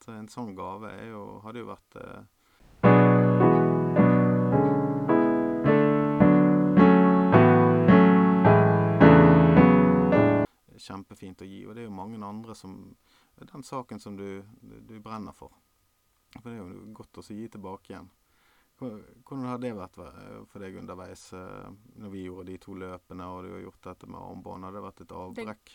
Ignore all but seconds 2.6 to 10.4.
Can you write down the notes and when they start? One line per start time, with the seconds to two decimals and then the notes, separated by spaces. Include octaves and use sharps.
2.83 B2 F#3 B3 D4 G#4
3.40 E3 G#3 B3 F#4
3.96 B2 F#3 B3 D4
4.52 D3 G#3 C#4
5.08 G#3 B3 E4
5.64 D3 A3 D4 A4
6.20 D3 F#3 B3 D4
6.77 F#3 A3 C#4
7.32 A2 E3 B3 F#4
7.88 F#3 A3 C#4
8.45 A2 E3 G#3
9.00 E2 C#3 E3 A3 D4
9.57 C#3 F#3 B3
10.12 A2 G#3 D4